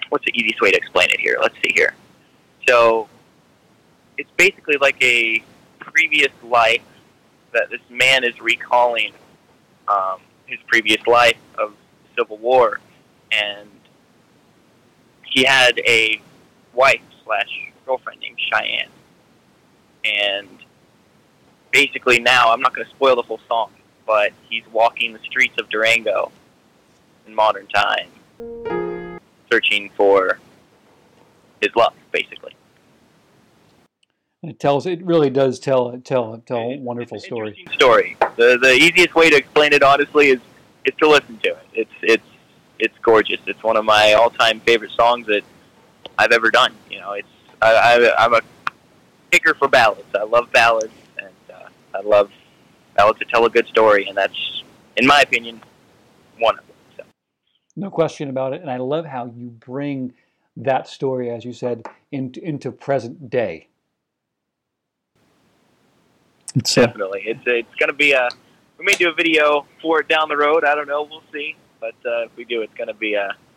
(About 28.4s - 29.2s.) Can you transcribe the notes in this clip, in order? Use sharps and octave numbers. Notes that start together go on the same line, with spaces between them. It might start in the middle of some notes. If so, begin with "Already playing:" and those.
Already playing: A#3
A#4
F3 G#4